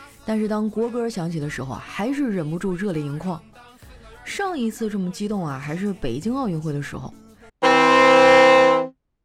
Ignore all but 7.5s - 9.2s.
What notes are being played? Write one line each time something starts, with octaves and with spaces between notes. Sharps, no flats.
E3 C4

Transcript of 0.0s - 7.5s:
但是当国歌响起的时候啊，还是忍不住热泪盈眶。上一次这么激动啊，还是北京奥运会的时候，